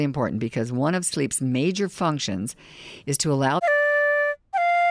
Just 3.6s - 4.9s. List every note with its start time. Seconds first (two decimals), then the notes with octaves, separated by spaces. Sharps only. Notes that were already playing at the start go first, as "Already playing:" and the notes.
3.61 F5
3.68 D5
4.53 G5
4.58 F5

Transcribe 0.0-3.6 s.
important because one of sleep's major functions is to allow